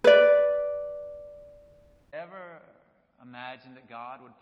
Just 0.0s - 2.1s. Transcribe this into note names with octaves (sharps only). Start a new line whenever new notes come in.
B4 D5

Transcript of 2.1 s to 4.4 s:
ever imagine that God would